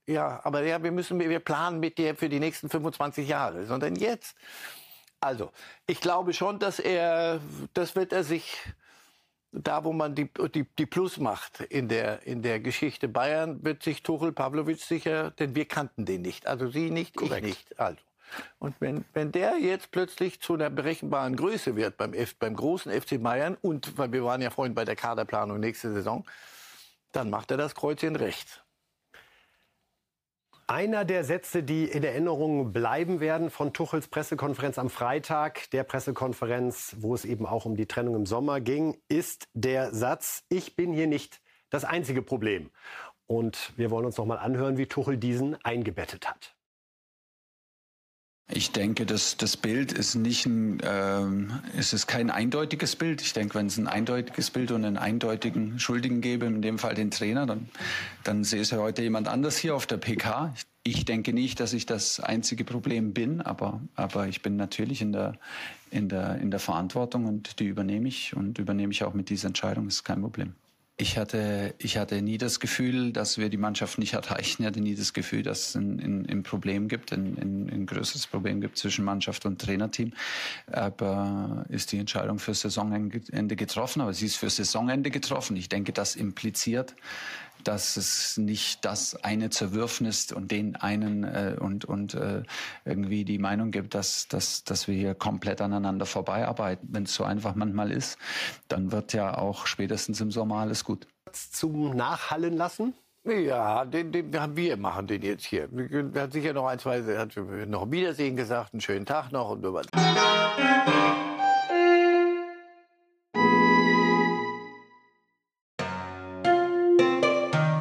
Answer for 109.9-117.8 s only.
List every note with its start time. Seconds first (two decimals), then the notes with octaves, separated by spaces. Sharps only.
109.93 E2 F#4
110.15 G#3 A#4
110.57 C4 C#4
110.86 G2 D3 C5
111.40 G5
111.72 F4
113.36 A#1 A3 B3 G#4 B5
115.79 F#2
116.45 F4
116.99 C4
117.23 D5
117.53 D#3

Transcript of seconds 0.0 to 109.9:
Ja, aber ja, wir müssen, wir planen mit dir für die nächsten 25 Jahre, sondern jetzt. Also, ich glaube schon, dass er, das wird er sich, da wo man die, die, die Plus macht in der, in der Geschichte Bayern, wird sich Tuchel Pavlovic sicher, denn wir kannten den nicht. Also Sie nicht, Korrekt. ich nicht. Also. Und wenn, wenn der jetzt plötzlich zu einer berechenbaren Größe wird beim, F, beim großen FC Bayern und, weil wir waren ja vorhin bei der Kaderplanung nächste Saison, dann macht er das Kreuzchen rechts. Einer der Sätze, die in Erinnerung bleiben werden von Tuchels Pressekonferenz am Freitag, der Pressekonferenz, wo es eben auch um die Trennung im Sommer ging, ist der Satz, ich bin hier nicht das einzige Problem. Und wir wollen uns noch mal anhören, wie Tuchel diesen eingebettet hat. Ich denke, dass das Bild ist nicht ein, ähm, es ist kein eindeutiges Bild. Ich denke, wenn es ein eindeutiges Bild und einen eindeutigen Schuldigen gäbe, in dem Fall den Trainer, dann, dann sehe es ja heute jemand anders hier auf der PK. Ich ich denke nicht, dass ich das einzige Problem bin, aber, aber ich bin natürlich in der, in, der, in der Verantwortung und die übernehme ich und übernehme ich auch mit dieser Entscheidung, das ist kein Problem. Ich hatte, ich hatte nie das Gefühl, dass wir die Mannschaft nicht erreichen. Ich hatte nie das Gefühl, dass es ein, ein, ein Problem gibt, ein, ein, ein größeres Problem gibt zwischen Mannschaft und Trainerteam. Aber ist die Entscheidung für Saisonende getroffen, aber sie ist für Saisonende getroffen. Ich denke, das impliziert, dass es nicht das eine Zerwürfnis und den einen äh, und, und äh, irgendwie die Meinung gibt, dass, dass, dass wir hier komplett aneinander vorbeiarbeiten. Wenn es so einfach manchmal ist, dann wird ja auch spätestens im Sommer alles gut. Zum Nachhallen lassen? Ja, den, den wir machen den jetzt hier. Er hat sicher noch ein, zwei, hat noch Wiedersehen gesagt, einen schönen Tag noch und sowas.